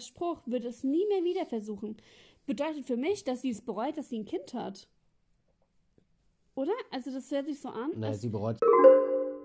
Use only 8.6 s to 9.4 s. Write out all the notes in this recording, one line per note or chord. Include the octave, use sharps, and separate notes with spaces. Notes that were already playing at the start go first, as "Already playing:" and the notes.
A#4
G#4
F#4
D4
C5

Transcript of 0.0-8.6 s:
Spruch, würde es nie mehr wieder versuchen, bedeutet für mich, dass sie es bereut, dass sie ein Kind hat. Oder? Also das hört sich so an. Naja, sie bereut,